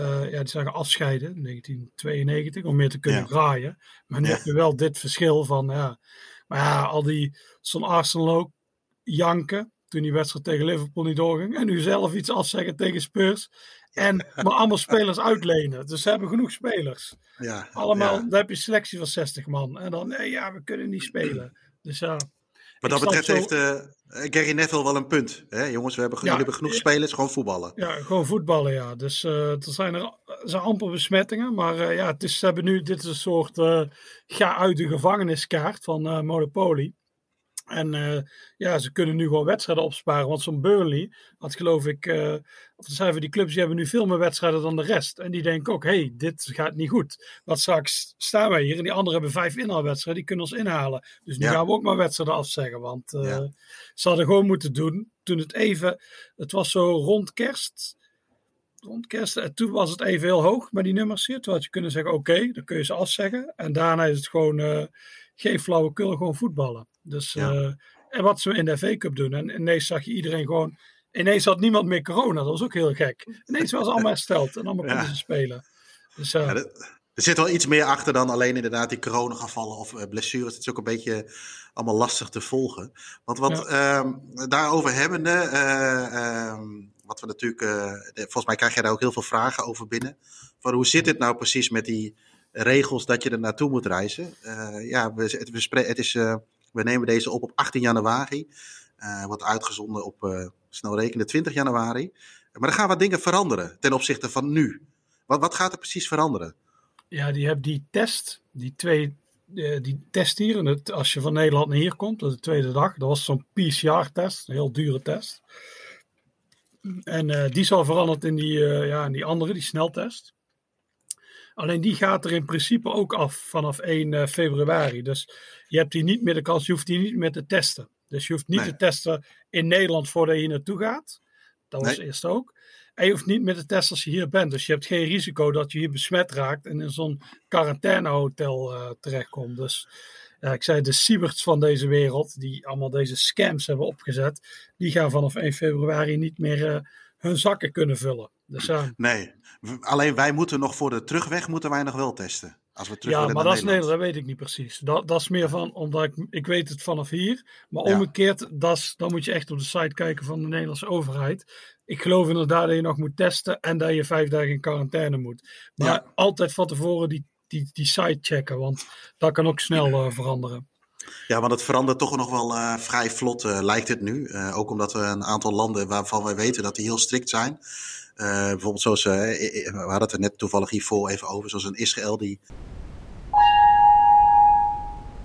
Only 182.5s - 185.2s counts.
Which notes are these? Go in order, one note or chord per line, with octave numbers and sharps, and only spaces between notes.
G#5 A#5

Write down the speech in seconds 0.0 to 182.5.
ja, die zijn afscheiden in 1992 om meer te kunnen draaien. Maar nu heb je wel dit verschil van ja, maar ja, al die, zo'n Arsenal ook, janken toen die wedstrijd tegen Liverpool niet doorging. En nu zelf iets afzeggen tegen Spurs. En maar allemaal spelers uitlenen. Dus ze hebben genoeg spelers. Ja, Allemaal, dan heb je selectie van 60 man. En dan, nee, ja, we kunnen niet spelen. Dus ja. Wat dat betreft zo... heeft uh, Gary Neville wel een punt. Hè? Jongens, we hebben, ja, jullie hebben genoeg spelers, gewoon voetballen. Ja, gewoon voetballen, ja. Dus uh, er zijn er, zijn amper besmettingen. Maar uh, ja, het is, ze hebben nu, dit is een soort ga uit de gevangeniskaart van Monopoly. En uh, ja, ze kunnen nu gewoon wedstrijden opsparen. Want zo'n Burnley had geloof ik, uh, of zijn we die clubs, die hebben nu veel meer wedstrijden dan de rest. En die denken ook, hey, dit gaat niet goed. Want straks staan wij hier en die anderen hebben vijf inhaalwedstrijden, die kunnen ons inhalen. Dus nu ja. gaan we ook maar wedstrijden afzeggen. Want uh, ja. ze hadden gewoon moeten doen, toen het even, het was zo rond kerst, rond kerst, en toen was het even heel hoog met die nummers hier. Toen had je kunnen zeggen, oké, okay, dan kun je ze afzeggen. En daarna is het gewoon geen flauwekul, gewoon voetballen. Dus, ja. uh, en wat ze in de FA Cup doen. En ineens zag je iedereen gewoon. Ineens had niemand meer corona. Dat was ook heel gek. Ineens was allemaal hersteld. En allemaal konden ja. ze spelen. Dus, ja, er zit wel iets meer achter dan alleen inderdaad die coronagevallen of uh, blessures. Het is ook een beetje allemaal lastig te volgen. Want wat ja. uh, daarover hebbende, uh, wat we natuurlijk, volgens mij krijg jij daar ook heel veel vragen over binnen. Van hoe zit het nou precies met die regels dat je er naartoe moet reizen. Ja, we, het, we, het is, we nemen deze op op 18 januari. Uh, wordt uitgezonden op, snel rekenen, 20 januari. Maar er gaan wat dingen veranderen ten opzichte van nu. Wat, wat gaat er precies veranderen? Ja, die hebt die test, die twee, die test hier. Als je van Nederland naar hier komt, dat is de tweede dag. Dat was zo'n PCR-test, een heel dure test. En die zal veranderd in die, ja, in die andere, die sneltest. Alleen die gaat er in principe ook af vanaf 1 uh, februari. Dus je hebt hier niet meer de kans, je hoeft die niet meer te testen. Dus je hoeft niet nee. te testen in Nederland voordat je hier naartoe gaat. Dat was nee. eerst ook. En je hoeft niet meer te testen als je hier bent. Dus je hebt geen risico dat je hier besmet raakt en in zo'n quarantainehotel uh, terechtkomt. Dus ik zei, de Sieberts van deze wereld, die allemaal deze scams hebben opgezet, die gaan vanaf 1 februari niet meer uh, hun zakken kunnen vullen. Dus, uh, nee, alleen wij moeten nog voor de terugweg moeten wij nog wel testen. Als we terug ja, maar dat is Nederland, dat weet ik niet precies. Dat, dat is meer van, omdat ik, ik weet het vanaf hier. Maar omgekeerd, dat is, dan moet je echt op de site kijken van de Nederlandse overheid. Ik geloof inderdaad dat je nog moet testen en dat je vijf dagen in quarantaine moet. Maar ja. altijd van tevoren die, die, die site checken, want dat kan ook snel uh, veranderen. Ja, want het verandert toch nog wel uh, vrij vlot, uh, lijkt het nu. Uh, ook omdat we een aantal landen waarvan wij weten dat die heel strikt zijn. bijvoorbeeld zoals, we hadden het er net toevallig hiervoor even over, zoals een Israël, die